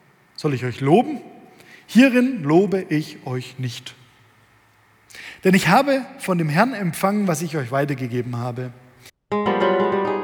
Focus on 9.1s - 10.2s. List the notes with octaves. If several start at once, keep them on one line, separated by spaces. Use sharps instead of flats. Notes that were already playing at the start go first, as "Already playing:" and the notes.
G#3
F3 G3 A#3 B3
F#3 G3 F4 B4
G#3 B3
G3
D#4 G#4